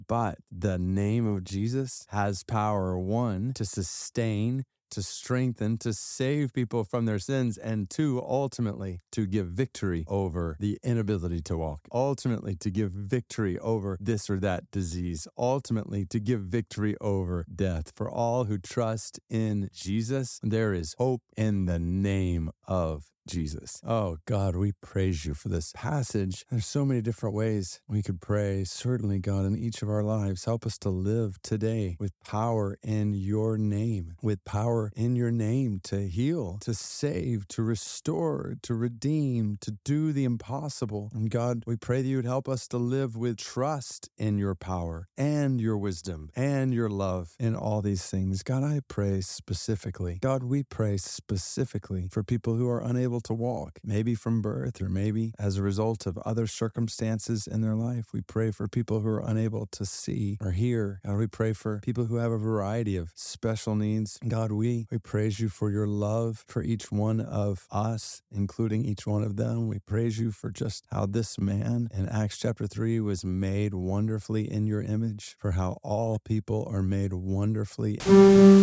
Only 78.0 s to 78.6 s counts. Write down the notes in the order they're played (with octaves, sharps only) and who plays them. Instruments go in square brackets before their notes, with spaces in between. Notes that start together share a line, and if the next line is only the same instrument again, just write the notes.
[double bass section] G3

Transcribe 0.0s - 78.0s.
But the name of Jesus has power, one, to sustain to strengthen, to save people from their sins, and two, ultimately, to give victory over the inability to walk, ultimately, to give victory over this or that disease, ultimately, to give victory over death. For all who trust in Jesus, there is hope in the name of Jesus. Oh God, we praise you for this passage. There's so many different ways we could pray. Certainly, God, in each of our lives, help us to live today with power in your name, with power in your name to heal, to save, to restore, to redeem, to do the impossible. And God, we pray that you would help us to live with trust in your power and your wisdom and your love in all these things. God, I pray specifically. God, we pray specifically for people who are unable able to walk, maybe from birth or maybe as a result of other circumstances in their life. We pray for people who are unable to see or hear. God, we pray for people who have a variety of special needs. God, we, we praise you for your love for each one of us, including each one of them. We praise you for just how this man in Acts chapter 3 was made wonderfully in your image, for how all people are made wonderfully